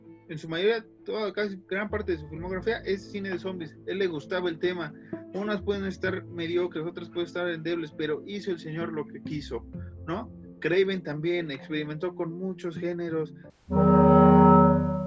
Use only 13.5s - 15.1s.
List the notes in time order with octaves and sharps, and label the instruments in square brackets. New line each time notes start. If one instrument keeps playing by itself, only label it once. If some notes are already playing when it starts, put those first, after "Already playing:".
[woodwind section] E2 D#3 F#3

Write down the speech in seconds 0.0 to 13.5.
En su mayoría, toda casi gran parte de su filmografía es cine de zombies. Él le gustaba el tema, unas pueden estar mediocres, otras pueden estar endebles, pero hizo el Señor lo que quiso, ¿no? Craven también experimentó con muchos géneros,